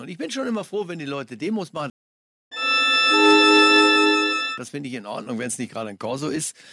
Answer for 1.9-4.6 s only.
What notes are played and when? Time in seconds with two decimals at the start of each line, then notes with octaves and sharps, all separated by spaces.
2.58 E6 A6
3.10 D#4 G#4 A5